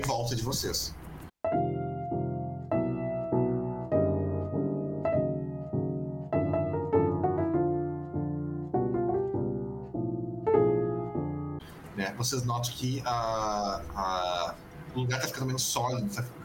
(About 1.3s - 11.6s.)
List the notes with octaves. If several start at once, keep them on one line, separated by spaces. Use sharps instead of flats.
E5
F2 C3 D#3 G3 F5
F2 C3 D#3 G3
C2 B2 F#3 E5
C2 B2 F#3
F#1 F#2 D3 G3 D#5
F#1 F#2 D3 G3
E5
D#2 C#3 F#3 D#5
D#2 C#3 F#3
G#1 F#2 D3 F3 E5
E5
A#4
G#1 F#2 D3 F3 A4
F#4
E4
F2 D3 F3 F4
F2 D3 F3
C#2 B2 G3 F#4
F4
F#4
G4
C#2 B2 G3
B1 A2 F3
A4
B1 A2 F3 G#4
F2 D3 F3